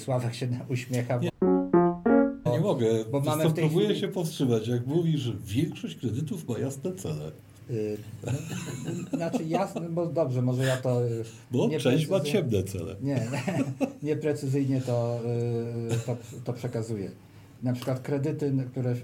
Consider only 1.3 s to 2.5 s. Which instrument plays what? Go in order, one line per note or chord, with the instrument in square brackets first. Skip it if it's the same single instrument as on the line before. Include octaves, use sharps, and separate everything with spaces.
[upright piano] F#3 C#4
F3
A#3 C#4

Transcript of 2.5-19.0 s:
bo... nie mogę. bo mamy to w tej próbuję chwili- się powstrzymać. Jak mówisz, że większość kredytów ma jasne cele. Y, no, Znaczy jasne, bo dobrze, może ja to... y, Bo nie część ma ciemne cele. Nie, nie, nieprecyzyjnie to, y, to, to przekazuję. Na przykład kredyty, które